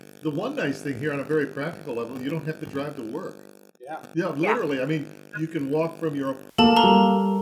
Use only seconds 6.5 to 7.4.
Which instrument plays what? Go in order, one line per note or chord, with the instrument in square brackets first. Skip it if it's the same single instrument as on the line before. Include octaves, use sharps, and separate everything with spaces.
[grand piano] A#3 [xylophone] A4 A5
[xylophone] A#4 A#5
[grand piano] G3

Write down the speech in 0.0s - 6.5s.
the one nice thing here on a very practical level, you don't have to drive to work. Yeah. Yeah, literally. I mean, you can walk from your